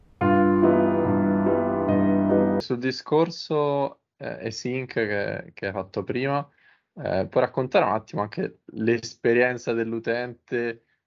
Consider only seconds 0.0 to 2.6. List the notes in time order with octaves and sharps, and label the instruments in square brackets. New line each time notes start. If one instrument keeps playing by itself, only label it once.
[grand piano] G2 F4 F5
E3 G3 B3 D#4
G2
E3 G3 B3 D#4
G2 D#4 D#5
E3 G3 B3 D#4